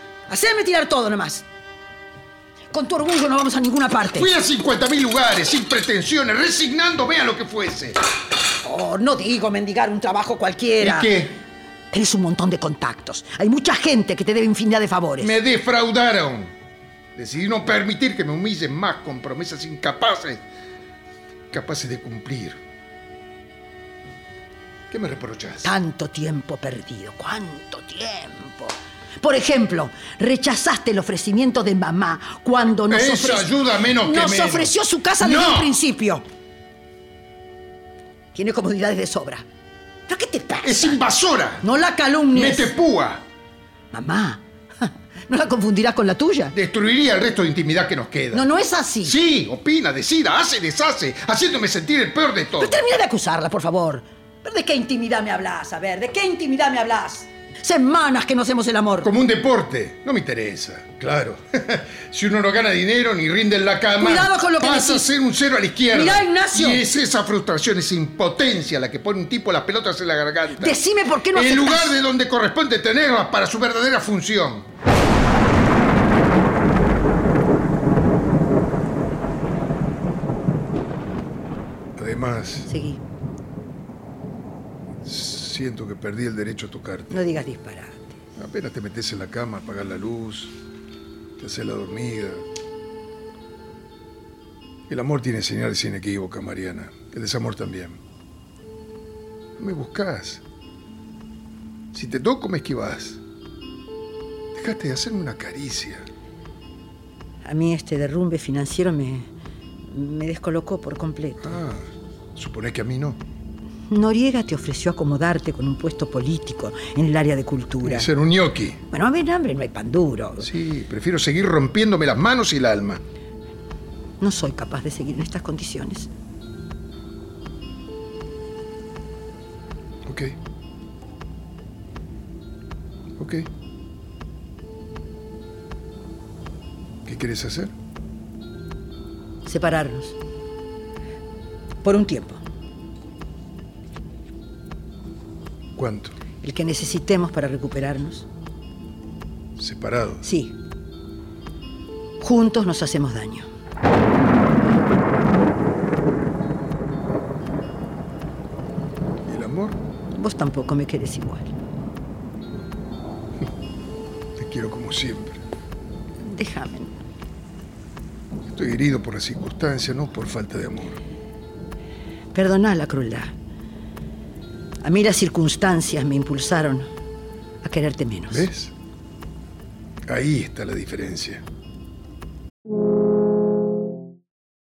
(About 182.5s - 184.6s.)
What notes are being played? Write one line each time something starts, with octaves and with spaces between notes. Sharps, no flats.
C3 F3 G#3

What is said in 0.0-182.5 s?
Haceme tirar todo nomás. Con tu orgullo no vamos a ninguna parte. Fui a 50.000 lugares, sin pretensiones, resignándome a lo que fuese. Oh, no digo mendigar un trabajo cualquiera. ¿Y qué? Tenés un montón de contactos. Hay mucha gente que te debe infinidad de favores. Me defraudaron. Decidí no permitir que me humillen más con promesas incapaces, capaces de cumplir. ¿Qué me reprochas? Tanto tiempo perdido. ¿Cuánto tiempo? Por ejemplo, rechazaste el ofrecimiento de mamá cuando nos ayuda menos que Nos menos. ofreció su casa desde ¡No! el principio. Tiene comodidades de sobra. ¿Pero qué te pasa? ¡Es invasora! No la calumnies. ¡Mete púa! Mamá, ¿No la confundirás con la tuya? Destruiría el resto de intimidad que nos queda. No, no es así. Sí, opina, decida, hace, deshace, haciéndome sentir el peor de todo. Pero termina de acusarla, por favor. ¿Pero de qué intimidad me hablas? A ver, ¿de qué intimidad me hablas? Semanas que no hacemos el amor. Como un deporte. No me interesa, claro. si uno no gana dinero ni rinde en la cama, Cuidado con lo que pasa decís. a ser un cero a la izquierda. Mirá, Ignacio. Y es esa frustración, esa impotencia la que pone un tipo las pelotas en la garganta. Decime por qué no En aceptás. lugar de donde corresponde tenerlas para su verdadera función. Además, Seguí. Siento que perdí el derecho a tocarte. No digas disparate. Apenas te metes en la cama, apagas la luz, te haces la dormida. El amor tiene señales inequívocas, Mariana. El desamor también. No me buscas. Si te toco, me esquivas. Dejaste de hacerme una caricia. A mí este derrumbe financiero me, me descolocó por completo. Ah, suponés que a mí no. Noriega te ofreció acomodarte con un puesto político en el área de cultura. Ser un ñoqui. Bueno, a ver, hambre, no hay pan duro. Sí, prefiero seguir rompiéndome las manos y el alma. No soy capaz de seguir en estas condiciones. Ok. Ok. ¿Qué quieres hacer? Separarnos. Por un tiempo. ¿Cuánto? El que necesitemos para recuperarnos. Separados. Sí. Juntos nos hacemos daño. ¿Y el amor? Vos tampoco me querés igual. Te quiero como siempre. Déjame. Estoy herido por la circunstancia, no por falta de amor. Perdoná la crueldad. A mí las circunstancias me impulsaron a quererte menos. ¿Ves? Ahí está la diferencia.